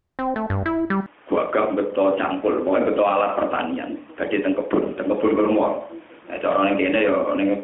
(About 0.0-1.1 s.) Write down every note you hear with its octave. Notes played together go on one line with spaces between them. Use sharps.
C4
A3
G2
E4
G3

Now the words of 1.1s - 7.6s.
gagah betul campur, pokoknya betul alat pertanian. Gadi teng kebun, teng kebun kurma. Nah, cara yang kene ya ning